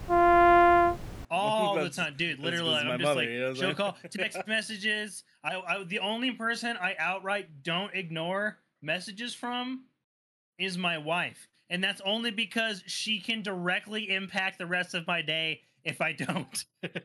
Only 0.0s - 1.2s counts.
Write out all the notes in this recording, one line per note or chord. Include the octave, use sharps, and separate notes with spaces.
F4